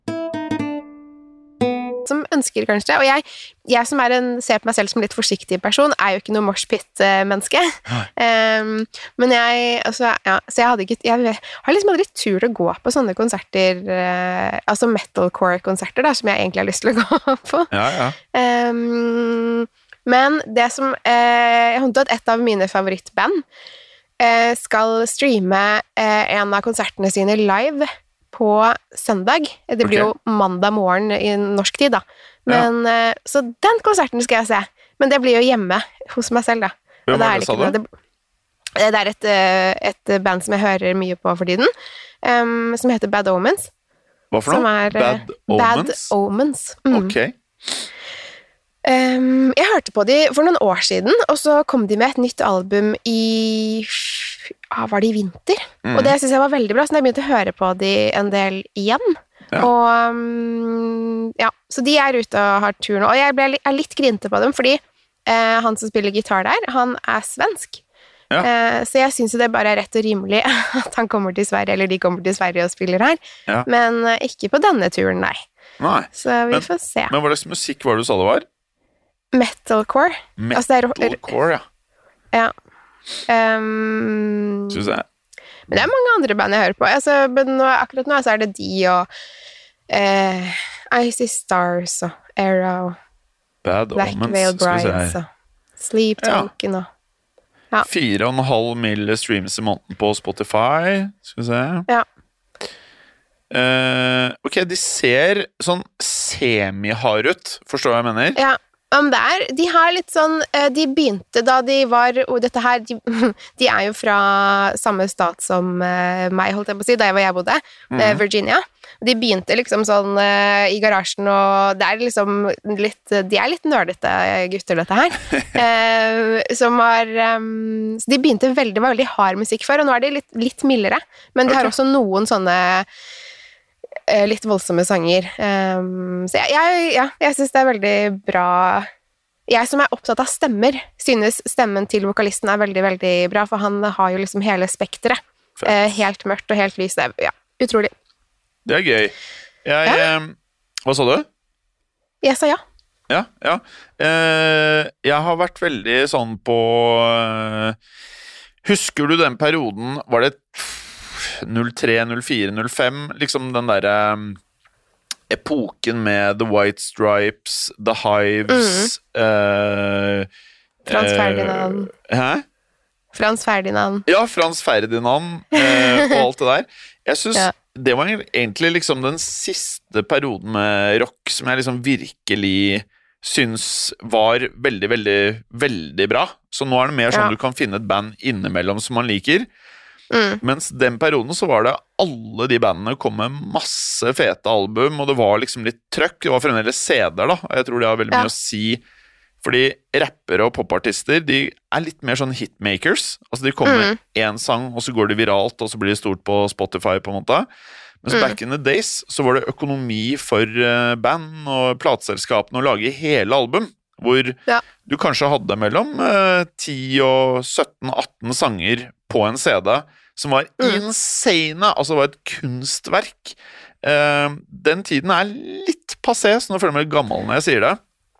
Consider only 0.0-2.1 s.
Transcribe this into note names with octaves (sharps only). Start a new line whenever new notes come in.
E4
D#4
D#4
D4
B3